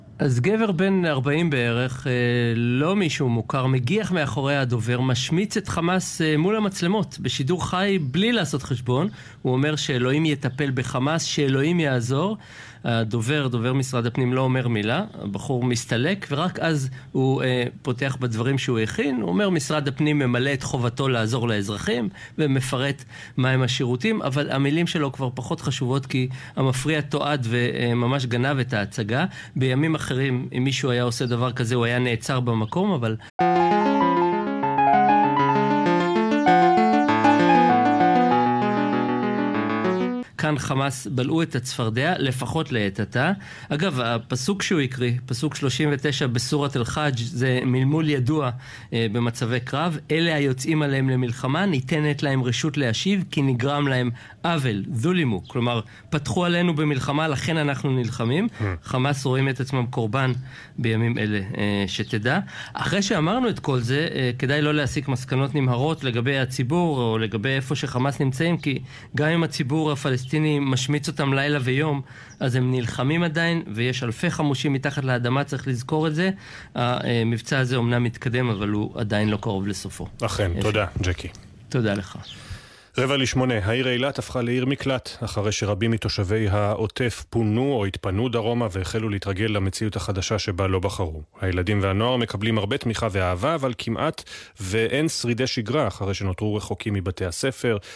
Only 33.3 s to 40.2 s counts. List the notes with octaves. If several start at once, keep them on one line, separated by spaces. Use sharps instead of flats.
F3 F#5
F4 G#5
G#3
C#4 A5
A5
F3 B5
F4 A5
G#3
C#4
C#3 A5
C#3 G#5
F5
G#3 F#5
D4 G#5
C#3 A5
C#3 B5
A5
G#3
D4
F3
F4
A3
D4
F3 F#5
F4
A3
D4
A2 A5
D4 G#5 A5
F3
G#5
B3
A2 F#5
D4
F3 F#5
B3
B2 G#5
B2
G#3
D4
B2
B2
G#3
D4
A2
A2
F#3
B3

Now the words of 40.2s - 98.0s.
כאן חמאס בלעו את הצפרדע, לפחות לעת עתה. אגב, הפסוק שהוא הקריא, פסוק 39 בסורת אל-חאג', זה מלמול ידוע אה, במצבי קרב. אלה היוצאים עליהם למלחמה, ניתנת להם רשות להשיב, כי נגרם להם עוול, זולימו. כלומר, פתחו עלינו במלחמה, לכן אנחנו נלחמים. חמאס רואים את עצמם קורבן בימים אלה, אה, שתדע. אחרי שאמרנו את כל זה, אה, כדאי לא להסיק מסקנות נמהרות לגבי הציבור. או לגבי איפה שחמאס נמצאים, כי גם אם הציבור הפלסטיני משמיץ אותם לילה ויום, אז הם נלחמים עדיין, ויש אלפי חמושים מתחת לאדמה, צריך לזכור את זה. המבצע הזה אומנם מתקדם, אבל הוא עדיין לא קרוב לסופו. אכן, תודה, ג'קי. תודה לך. רבע לשמונה, העיר אילת הפכה לעיר מקלט, אחרי שרבים מתושבי העוטף פונו או התפנו דרומה והחלו להתרגל למציאות החדשה שבה לא בחרו. הילדים והנוער מקבלים הרבה תמיכה ואהבה, אבל כמעט ואין שרידי שגרה אחרי שנותרו רחוקים מבתי הספר,